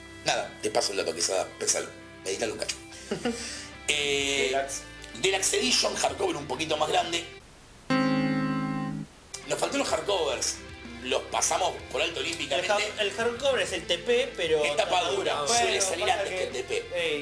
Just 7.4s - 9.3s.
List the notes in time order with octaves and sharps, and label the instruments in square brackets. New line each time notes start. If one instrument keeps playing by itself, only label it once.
[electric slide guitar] D#3 G#3 C#4 [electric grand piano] C4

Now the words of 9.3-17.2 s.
Nos faltó los hardcovers. Los pasamos por alto El, olímpicamente. hard- el hardcover es el TP, pero... Es tapadura. Bueno, Suele salir antes que el TP.